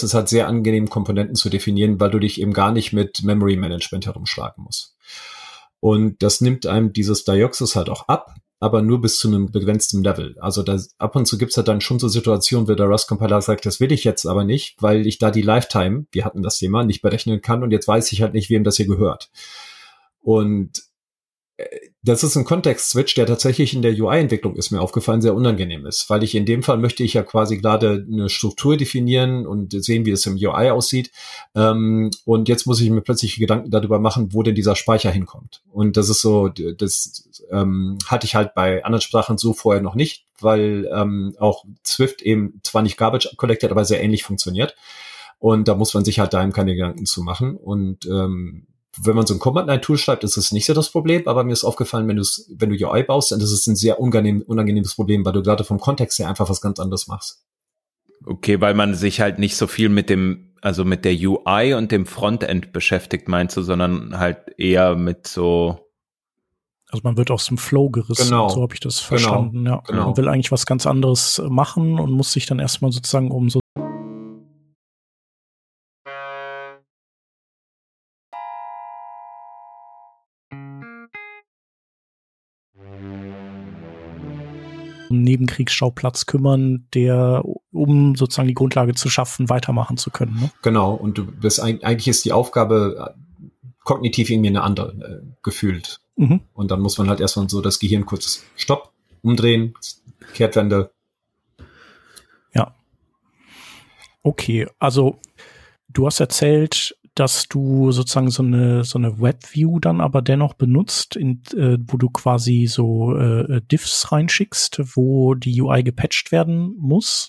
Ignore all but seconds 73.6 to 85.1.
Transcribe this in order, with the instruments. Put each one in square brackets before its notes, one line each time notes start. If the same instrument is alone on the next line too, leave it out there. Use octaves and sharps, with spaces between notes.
[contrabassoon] A2 [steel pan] D3 D#4
[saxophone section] C#3
[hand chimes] F5 G#5 A#5 B5
[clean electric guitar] C#3
A#3
G#4
[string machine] G2
E2
D3
E4
G6